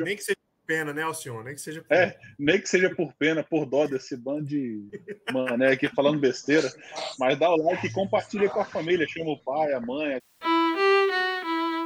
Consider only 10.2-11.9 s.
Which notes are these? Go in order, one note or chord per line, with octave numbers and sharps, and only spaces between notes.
E4
G4
F#4
E4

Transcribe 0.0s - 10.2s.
Nem que seja pena, né, Alcione? Nem que seja por... É, nem que seja por pena, por dó desse bando de mané aqui falando besteira, mas dá o like e compartilha com a família, chama o pai, a mãe, a